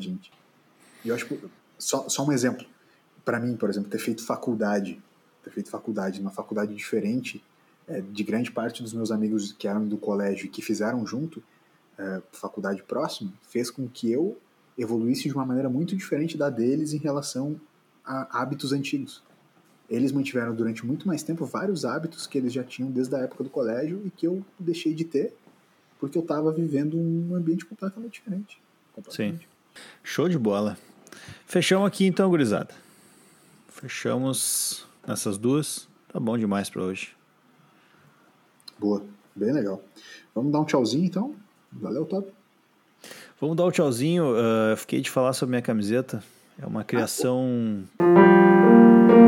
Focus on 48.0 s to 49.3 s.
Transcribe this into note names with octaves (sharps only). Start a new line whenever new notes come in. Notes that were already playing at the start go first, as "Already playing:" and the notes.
Already playing: F3
G3
A#3
A#3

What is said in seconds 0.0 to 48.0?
gente. E eu acho que, só, só um exemplo, para mim, por exemplo, ter feito faculdade, ter feito faculdade numa faculdade diferente é, de grande parte dos meus amigos que eram do colégio e que fizeram junto, é, faculdade próxima, fez com que eu evoluísse de uma maneira muito diferente da deles em relação a hábitos antigos. Eles mantiveram durante muito mais tempo vários hábitos que eles já tinham desde a época do colégio e que eu deixei de ter porque eu estava vivendo um ambiente completamente diferente. completamente. Sim. Show de bola. Fechamos aqui então, gurizada. Fechamos nessas duas. Tá bom demais pra hoje. Boa, bem legal. Vamos dar um tchauzinho então? Valeu, Top. Vamos dar o tchauzinho. Uh, fiquei de falar sobre minha camiseta. É uma criação